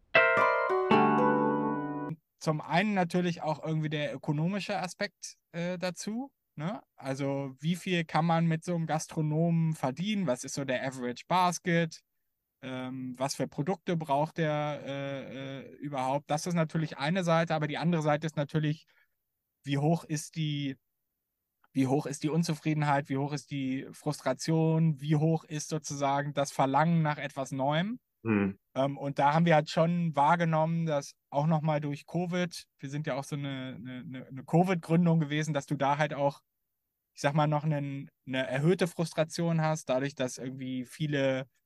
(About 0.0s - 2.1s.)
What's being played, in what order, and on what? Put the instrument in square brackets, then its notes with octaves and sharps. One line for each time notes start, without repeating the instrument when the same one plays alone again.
[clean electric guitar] A#4 C5 E5
[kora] D5 [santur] D#5 B5 C6
[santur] F#4
[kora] D3 G3 C#4 [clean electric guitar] A3
[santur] B4